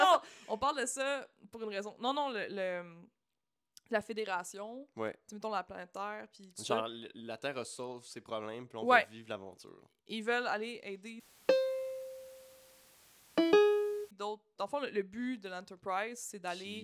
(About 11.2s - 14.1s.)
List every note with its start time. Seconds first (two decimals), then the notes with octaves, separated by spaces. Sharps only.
11.49 C5
13.38 E4
13.53 G#4